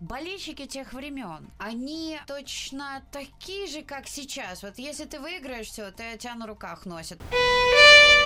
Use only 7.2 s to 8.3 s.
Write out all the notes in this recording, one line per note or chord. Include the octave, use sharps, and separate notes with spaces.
B4
D5